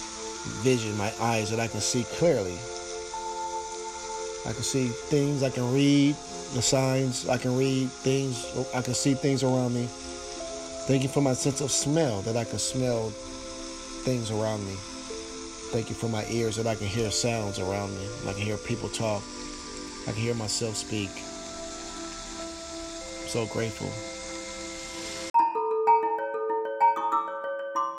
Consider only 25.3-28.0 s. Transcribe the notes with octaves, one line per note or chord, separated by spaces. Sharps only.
A#5
E4 A5 B5
A4
A4
A4 G#5 A#5
E4
C#5
A4
E4
C#5
C#5 G#5 A#5
E4 C#6 D#6
E4 D6 E6
C#5
C#5
C#5
E4 C6 D6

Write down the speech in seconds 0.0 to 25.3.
vision, my eyes that I can see clearly. I can see things, I can read the signs, I can read things, I can see things around me. Thank you for my sense of smell that I can smell things around me. Thank you for my ears that I can hear sounds around me. I can hear people talk. I can hear myself speak. I'm so grateful.